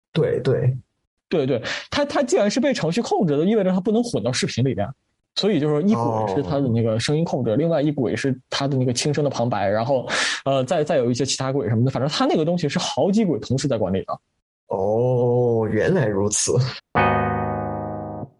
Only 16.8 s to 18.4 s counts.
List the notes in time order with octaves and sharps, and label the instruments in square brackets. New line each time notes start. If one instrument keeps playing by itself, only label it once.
[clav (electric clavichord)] D#2 G#2 B3 D#4 F#4 D#5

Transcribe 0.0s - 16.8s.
对对，对对，它它既然是被程序控制的，意味着它不能混到视频里边。所以就是一轨是他的那个声音控制，另外一轨是他的那个轻声的旁白，然后呃再再有一些其他轨什么的，反正他那个东西是好几轨同时在管理的。哦，原来如此。